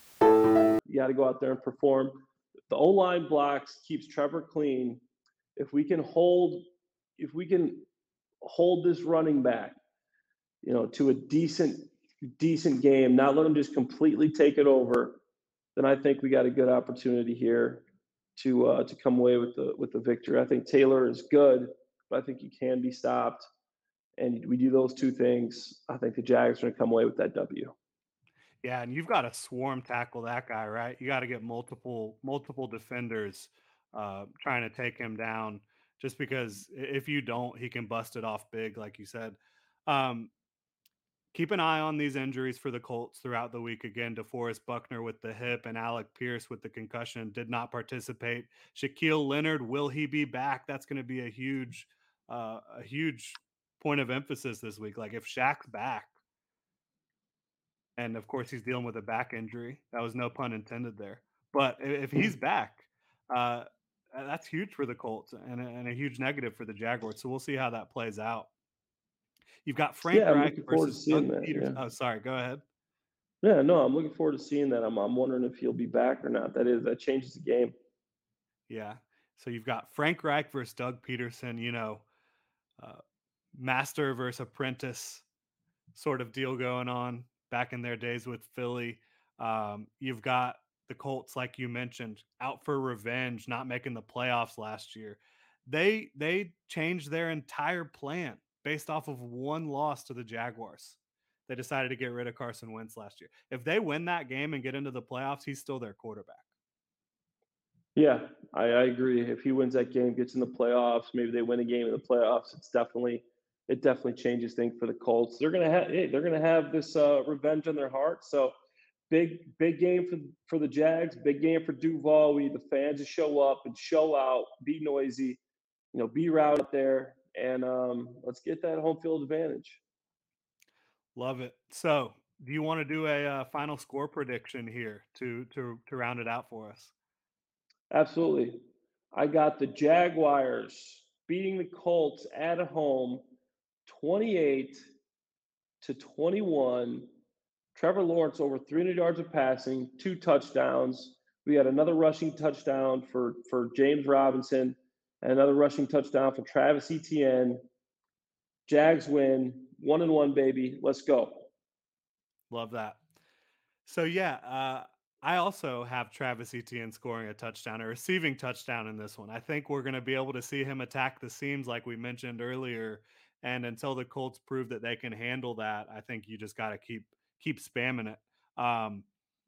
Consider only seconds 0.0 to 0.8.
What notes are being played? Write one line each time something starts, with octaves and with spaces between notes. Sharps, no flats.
A2 A4
A2
E5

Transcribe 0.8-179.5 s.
You got to go out there and perform. The O line blocks keeps Trevor clean. If we can hold, if we can hold this running back, you know, to a decent, decent game, not let him just completely take it over, then I think we got a good opportunity here to uh, to come away with the with the victory. I think Taylor is good, but I think he can be stopped. And we do those two things. I think the Jags are going to come away with that W. Yeah, and you've got to swarm tackle that guy, right? You got to get multiple multiple defenders uh, trying to take him down. Just because if you don't, he can bust it off big, like you said. Um, keep an eye on these injuries for the Colts throughout the week. Again, DeForest Buckner with the hip and Alec Pierce with the concussion did not participate. Shaquille Leonard, will he be back? That's going to be a huge, uh, a huge point of emphasis this week. Like if Shaq's back, and of course he's dealing with a back injury. That was no pun intended there. But if he's back, uh, that's huge for the Colts and a, and a, huge negative for the Jaguars. So we'll see how that plays out. You've got Frank yeah, Reich versus Doug that, Peters. Yeah. Oh, sorry. Go ahead. Yeah, no, I'm looking forward to seeing that. I'm, I'm wondering if he'll be back or not. That is that changes the game. Yeah. So you've got Frank Reich versus Doug Pederson. You know, uh, master versus apprentice sort of deal going on back in their days with Philly. Um, you've got the Colts, like you mentioned, out for revenge, not making the playoffs last year. they they changed their entire plan based off of one loss to the Jaguars. They decided to get rid of Carson Wentz last year. If they win that game and get into the playoffs, he's still their quarterback. Yeah, I, I agree. If he wins that game, gets in the playoffs, maybe they win a game in the playoffs. It's definitely it definitely changes things for the Colts. They're gonna have hey, they're gonna have this uh, revenge on their heart. So big big game for for the Jags, big game for Duval. We need the fans to show up and show out, be noisy, you know, be out there, and um, let's get that home field advantage. Love it. So, do you want to do a uh, final score prediction here to to to round it out for us? Absolutely. I got the Jaguars beating the Colts at home 28 to 21. Trevor Lawrence over 300 yards of passing, two touchdowns. We had another rushing touchdown for, for James Robinson, and another rushing touchdown for Travis Etienne. Jags win, one and one, baby. Let's go. Love that. So yeah, uh, I also have Travis Etienne scoring a touchdown, a receiving touchdown in this one. I think we're going to be able to see him attack the seams like we mentioned earlier. And until the Colts prove that they can handle that, I think you just got to keep keep spamming it. Um,